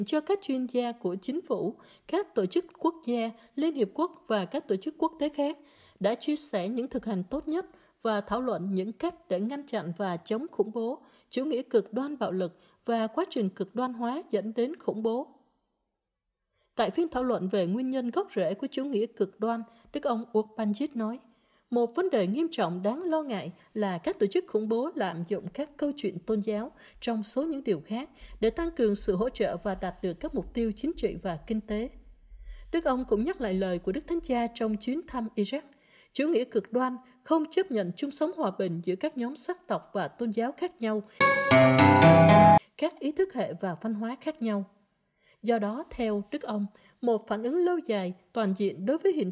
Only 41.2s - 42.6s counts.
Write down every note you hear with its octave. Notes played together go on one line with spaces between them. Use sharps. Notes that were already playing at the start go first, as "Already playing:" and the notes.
C#5
C3
G2
E3
G#3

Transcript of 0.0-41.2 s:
cho các chuyên gia của chính phủ, các tổ chức quốc gia, Liên Hiệp Quốc và các tổ chức quốc tế khác đã chia sẻ những thực hành tốt nhất và thảo luận những cách để ngăn chặn và chống khủng bố, chủ nghĩa cực đoan bạo lực và quá trình cực đoan hóa dẫn đến khủng bố. Tại phiên thảo luận về nguyên nhân gốc rễ của chủ nghĩa cực đoan, Đức ông Urbanjit nói, một vấn đề nghiêm trọng đáng lo ngại là các tổ chức khủng bố lạm dụng các câu chuyện tôn giáo trong số những điều khác để tăng cường sự hỗ trợ và đạt được các mục tiêu chính trị và kinh tế. Đức ông cũng nhắc lại lời của Đức Thánh Cha trong chuyến thăm Iraq. Chủ nghĩa cực đoan không chấp nhận chung sống hòa bình giữa các nhóm sắc tộc và tôn giáo khác nhau,